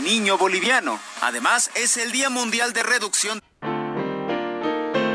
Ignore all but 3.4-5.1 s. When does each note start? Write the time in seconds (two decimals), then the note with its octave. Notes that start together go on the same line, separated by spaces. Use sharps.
3.62 D3 A3 C4 F4 A4
3.95 D#3 G3 C4
4.28 A#3 D4 F4 A#4
4.61 A#3 D#4 A4
4.93 D#3 A3 C4 F4 C5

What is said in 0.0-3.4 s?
Niño Boliviano. Además, es el Día Mundial de Reducción